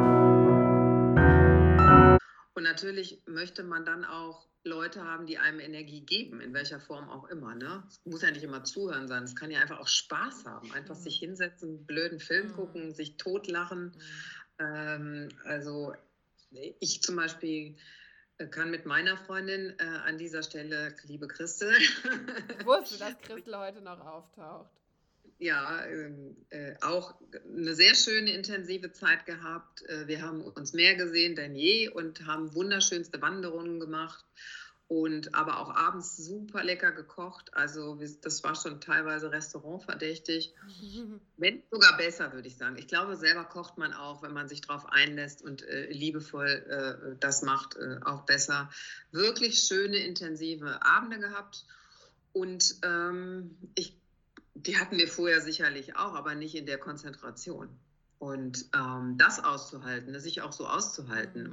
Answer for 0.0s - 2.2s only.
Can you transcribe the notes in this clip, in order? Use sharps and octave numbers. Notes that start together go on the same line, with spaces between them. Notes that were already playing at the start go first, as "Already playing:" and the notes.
Already playing: B2 F#3 B3 E4
B2 F#3 B3 E4
E2 C#3 F#3 G6
E6
E2 C#3 F#3 F#6